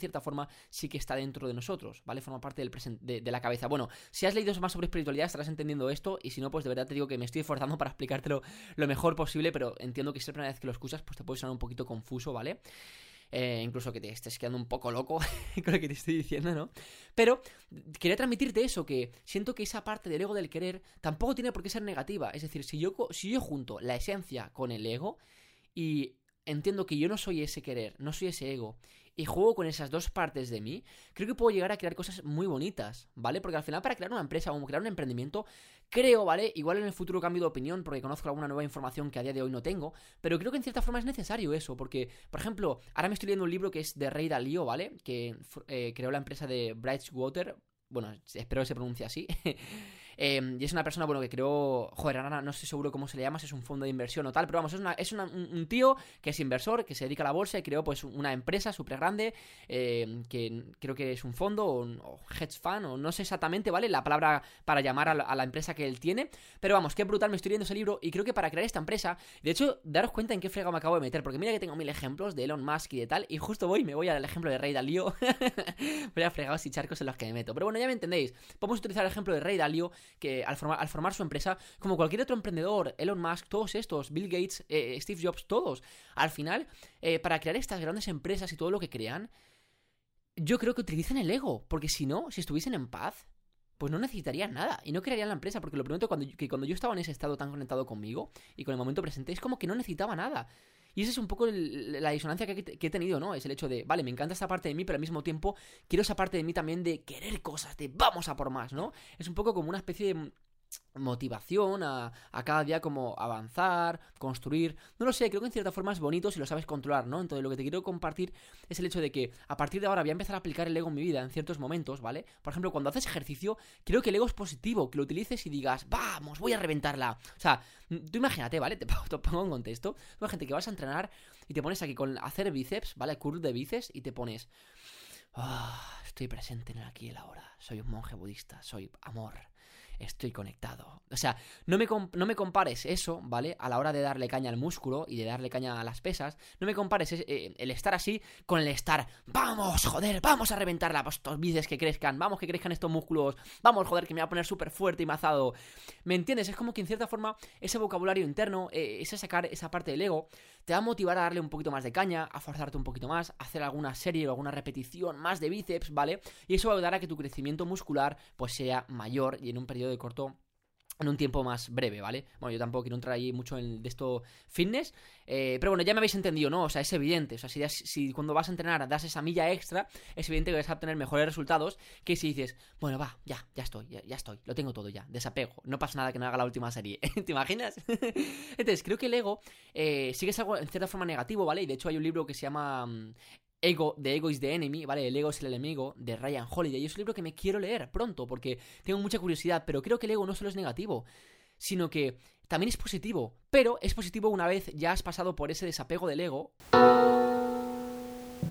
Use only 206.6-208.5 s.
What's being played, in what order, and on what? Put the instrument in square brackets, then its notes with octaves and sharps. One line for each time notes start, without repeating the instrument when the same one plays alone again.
[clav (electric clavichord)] B3 F#4 A4 A#4